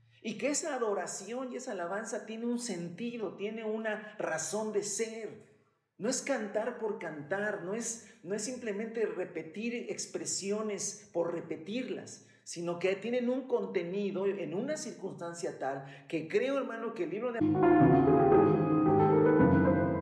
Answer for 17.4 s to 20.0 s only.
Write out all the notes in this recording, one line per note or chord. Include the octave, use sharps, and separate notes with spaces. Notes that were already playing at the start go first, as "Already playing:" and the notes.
Already playing: G#2 D#3 F4
F#4
F4
F#4
E2 C#3 E3
G#4
G4
G#2 D#3 G#4
G#2 D#3 G4
A4
A#4
B4
F#2 C#3 E3 B4
C5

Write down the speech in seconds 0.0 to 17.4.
Y que esa adoración y esa alabanza tiene un sentido, tiene una razón de ser. No es cantar por cantar, no es, no es simplemente repetir expresiones por repetirlas, sino que tienen un contenido en una circunstancia tal que creo, hermano, que el libro de